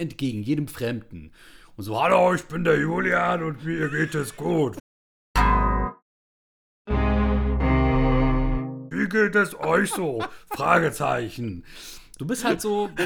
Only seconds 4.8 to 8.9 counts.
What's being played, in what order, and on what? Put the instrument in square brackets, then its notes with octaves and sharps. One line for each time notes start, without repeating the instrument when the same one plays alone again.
[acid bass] G#1 [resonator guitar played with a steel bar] F#2 B2 G#3
[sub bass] C2 [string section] G#2 C3 G#3
[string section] C3 D#3
[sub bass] D1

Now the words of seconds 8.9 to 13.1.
Wie geht es euch so? Fragezeichen. Du bist halt so,